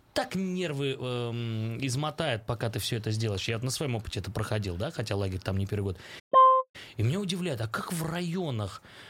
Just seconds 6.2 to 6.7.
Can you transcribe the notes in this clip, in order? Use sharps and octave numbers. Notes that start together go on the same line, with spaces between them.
C5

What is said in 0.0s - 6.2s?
так нервы э, измотает, пока ты все это сделаешь. Я на своем опыте это проходил, да, хотя лагерь там не первый год.